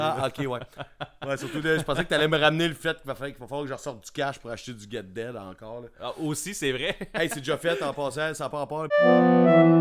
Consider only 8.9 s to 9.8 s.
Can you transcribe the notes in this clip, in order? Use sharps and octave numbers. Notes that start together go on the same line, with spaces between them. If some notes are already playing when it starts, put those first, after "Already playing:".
Already playing: D5
F3 B3
E3 E5